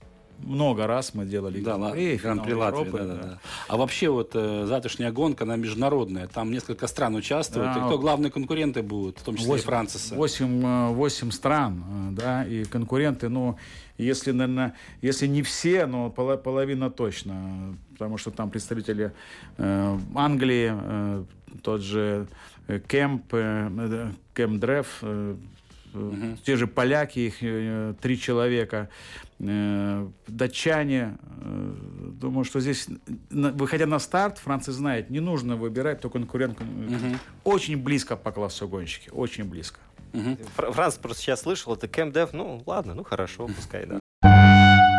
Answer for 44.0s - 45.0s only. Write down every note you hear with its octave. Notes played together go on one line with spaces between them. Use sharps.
G2 F#5